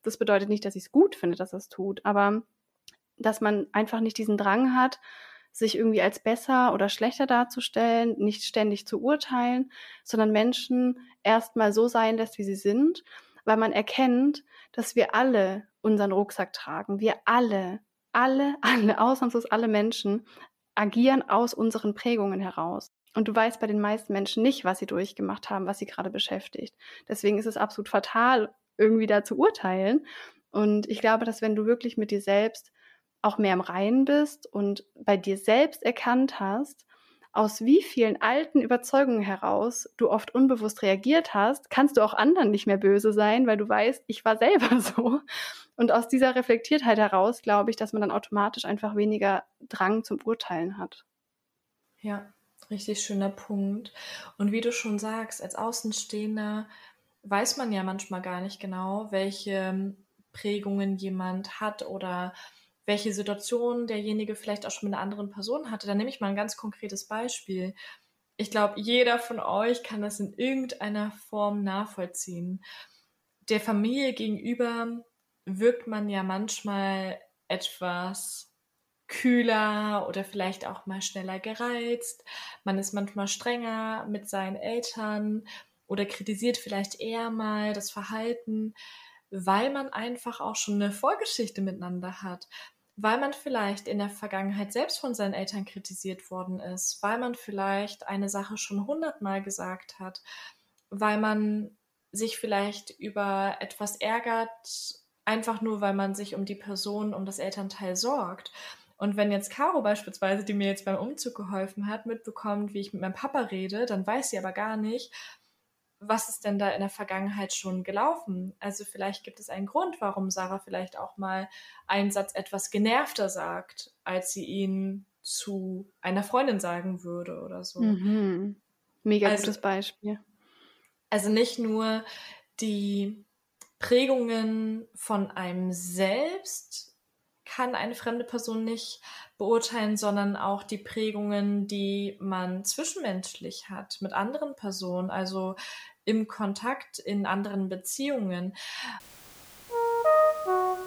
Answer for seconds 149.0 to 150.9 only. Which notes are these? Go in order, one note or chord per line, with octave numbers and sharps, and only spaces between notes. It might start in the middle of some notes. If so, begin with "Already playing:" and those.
A#4
D#5
F#4